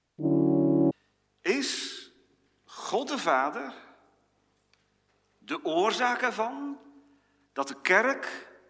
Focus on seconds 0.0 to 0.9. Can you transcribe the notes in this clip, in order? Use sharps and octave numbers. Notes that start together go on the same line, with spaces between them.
D3 F#3 C#4 E4